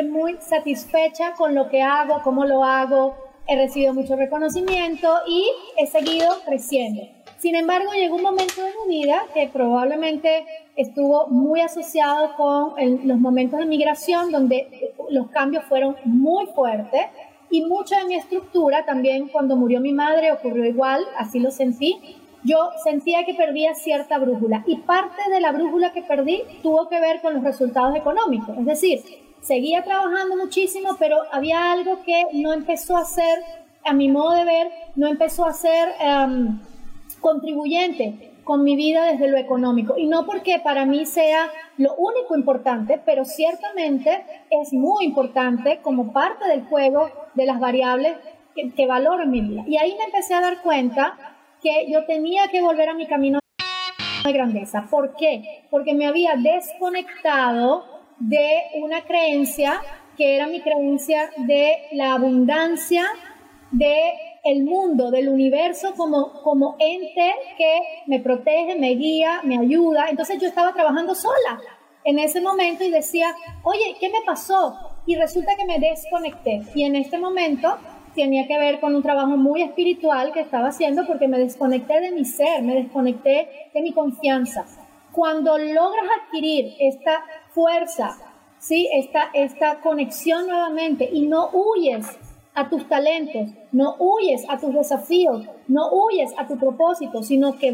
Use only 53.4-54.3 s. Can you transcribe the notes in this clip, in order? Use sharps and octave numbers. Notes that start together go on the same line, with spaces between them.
F#4
G#2 F4